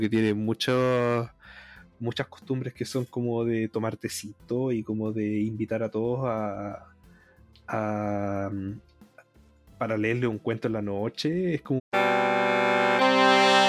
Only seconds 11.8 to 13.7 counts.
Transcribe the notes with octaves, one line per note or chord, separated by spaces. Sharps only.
B2 G3 C4
C3 G3 C4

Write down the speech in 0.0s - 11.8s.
que tiene muchos muchas costumbres que son como de tomar tecito y como de invitar a todos a, a para leerle un cuento en la noche. Es como